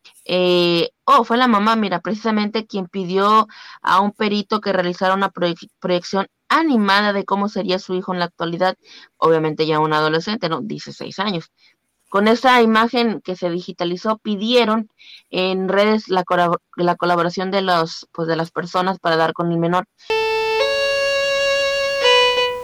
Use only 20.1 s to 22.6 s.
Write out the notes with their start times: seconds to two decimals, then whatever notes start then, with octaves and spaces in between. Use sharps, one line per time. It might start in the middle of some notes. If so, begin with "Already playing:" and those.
Already playing: A4
20.60 C#5
22.02 B4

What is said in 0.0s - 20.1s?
eh, oh, fue la mamá, mira, precisamente quien pidió a un perito que realizara una proyección animada de cómo sería su hijo en la actualidad, obviamente ya un adolescente, ¿no? 16 años. Con esa imagen que se digitalizó, pidieron en redes la, la colaboración de, los, pues de las personas para dar con el menor.